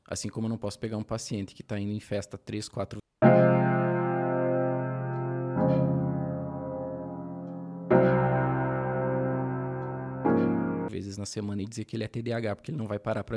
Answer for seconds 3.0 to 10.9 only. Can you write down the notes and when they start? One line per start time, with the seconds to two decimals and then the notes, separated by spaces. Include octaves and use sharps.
3.22 C3 F3 G#3 C4 F4
5.56 F2 C#3 G#3 C4
7.90 C2 C3 F#3 C4
10.25 G#2 F3 A#3 C#4 G#4